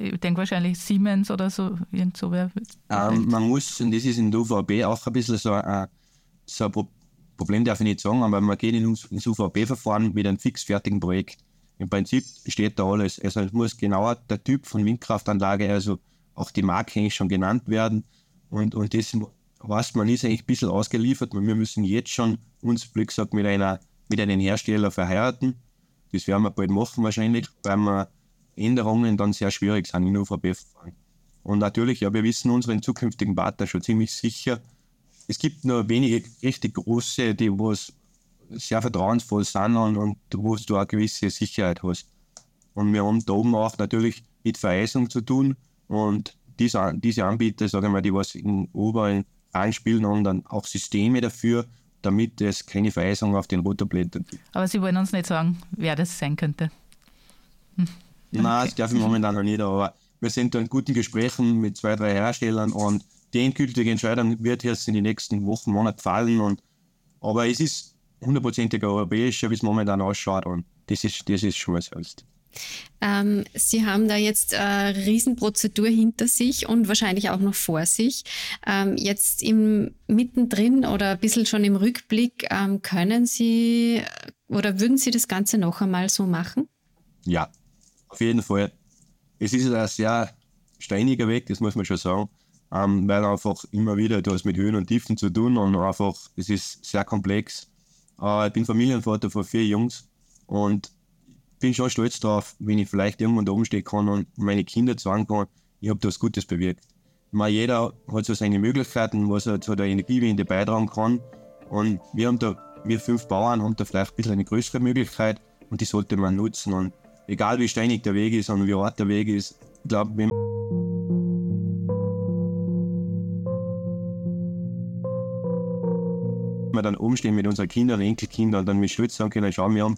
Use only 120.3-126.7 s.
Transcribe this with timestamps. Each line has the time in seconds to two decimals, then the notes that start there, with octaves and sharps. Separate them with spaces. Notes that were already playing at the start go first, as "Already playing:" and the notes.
120.31 G#2 A#4
120.71 F3
121.10 F3
121.50 G#2
121.89 G#2 B4
122.28 F3
122.68 F3
123.07 G#2
123.46 A#2 C5
123.86 F3
124.25 F3
124.65 A#2
125.04 A#2 C5
125.44 F3 B4
125.83 F3 A#4
126.23 A#2